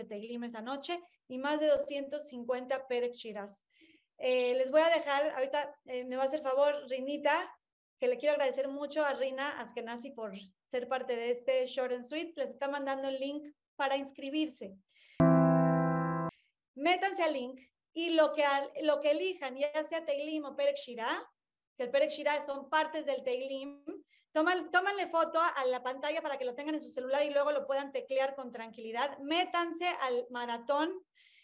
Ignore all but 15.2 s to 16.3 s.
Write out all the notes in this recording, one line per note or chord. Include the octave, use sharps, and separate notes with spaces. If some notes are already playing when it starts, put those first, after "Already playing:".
Already playing: E3 C4 E4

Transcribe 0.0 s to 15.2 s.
Teilim esa noche y más de 250 Perek Shiraz. Eh, les voy a dejar, ahorita eh, me va a hacer favor Rinita, que le quiero agradecer mucho a Rina Askenazi por ser parte de este Short and Sweet. Les está mandando el link para inscribirse.